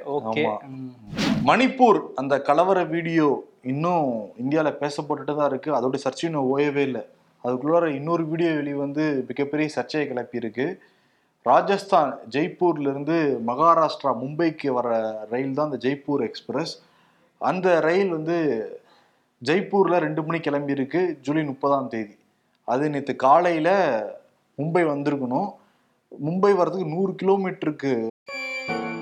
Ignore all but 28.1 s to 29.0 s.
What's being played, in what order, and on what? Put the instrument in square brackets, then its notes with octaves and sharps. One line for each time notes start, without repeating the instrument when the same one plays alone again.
[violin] C4 D7 [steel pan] C#5
[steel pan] E3 A#3 A4 [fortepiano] C#5 F#5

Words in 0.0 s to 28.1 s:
ஓகே. மணிப்பூர் அந்த கலவர வீடியோ இன்னும் இந்தியால பேசப்பட்டுட்டு தான் இருக்கு. அதோட சர்ச்சை இன்னும் ஓயவே இல்லை. அதுக்குள்ளார இன்னொரு வீடியோ வெளி வந்து மிகப்பெரிய சர்ச்சையை கிளப்பி இருக்கு. ராஜஸ்தான் ஜெய்ப்பூர்ல இருந்து மகாராஷ்டிரா மும்பைக்கு வர ரயில் தான் இந்த ஜெய்ப்பூர் எக்ஸ்பிரஸ். அந்த ரயில் வந்து ஜெய்ப்பூரில் ரெண்டு மணி கிளம்பியிருக்கு ஜூலை முப்பதாம் தேதி. அது நேற்று காலையில் மும்பை வந்திருக்கணும். மும்பை வர்றதுக்கு நூறு கிலோமீட்டருக்கு